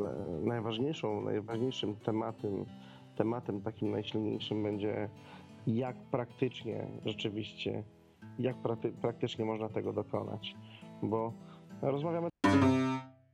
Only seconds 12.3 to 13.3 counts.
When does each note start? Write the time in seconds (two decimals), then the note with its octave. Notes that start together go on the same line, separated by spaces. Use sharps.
12.44 G2
12.53 C#3
12.61 C3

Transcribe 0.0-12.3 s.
najważniejszą, najważniejszym tematem, tematem takim najsilniejszym będzie jak praktycznie rzeczywiście, jak praktycznie można tego dokonać. Bo rozmawiamy